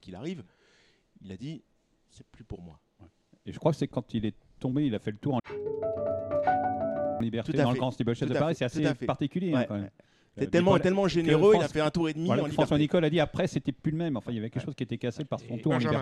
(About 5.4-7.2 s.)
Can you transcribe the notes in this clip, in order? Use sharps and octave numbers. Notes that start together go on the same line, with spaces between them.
G#4
A4
E5
D5
E5
D5
F#5
F#5
E5
D5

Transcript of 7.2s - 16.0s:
liberté Tout à dans le fait. Grand Steeplechase Tout de Paris. C'est assez particulier. hein, Ouais, quand même. ouais. Euh, C'est tellement, tellement généreux, il a fait un tour et demi Voilà, en François liberté. Nicole a dit après c'était plus le même. Enfin, il y avait quelque chose qui était cassé par son Et- tour en Benjamin.